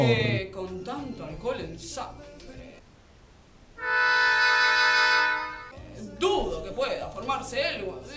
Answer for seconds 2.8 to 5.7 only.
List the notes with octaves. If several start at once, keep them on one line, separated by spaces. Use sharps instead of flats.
D#4 A4 B4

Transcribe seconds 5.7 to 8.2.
dudo que pueda formarse algo,